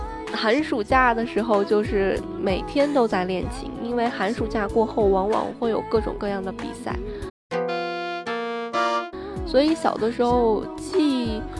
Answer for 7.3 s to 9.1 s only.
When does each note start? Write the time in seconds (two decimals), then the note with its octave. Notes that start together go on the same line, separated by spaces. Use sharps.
7.51 F3 B3 G4
7.68 F4
8.27 A#3 A4
8.73 A#3 E4 F4 D5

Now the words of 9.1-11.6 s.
所以小的时候既